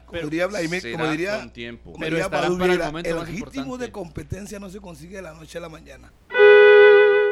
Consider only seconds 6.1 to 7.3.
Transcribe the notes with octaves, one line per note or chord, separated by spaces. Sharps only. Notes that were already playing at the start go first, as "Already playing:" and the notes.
G#4 B4